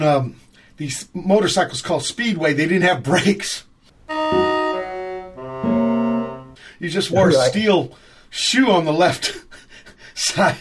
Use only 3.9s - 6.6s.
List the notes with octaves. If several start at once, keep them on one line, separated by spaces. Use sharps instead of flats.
D#4
F#4
F#3
C3
A#3 C#5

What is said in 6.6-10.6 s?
You just wore a steel shoe on the left side,